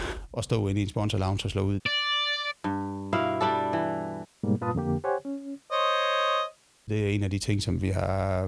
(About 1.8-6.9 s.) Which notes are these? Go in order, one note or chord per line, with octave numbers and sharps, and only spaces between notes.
D5
G2
B2 A#3 E4 F5
G3 D4 A4
E3
G#2 B2 G3 A#3
G2 A#2 F4 B4 A5 D#6
F2 D3 A#3 G4
G4 C5 C#5 F#5 G#5
C#4
C5 C#5 D#5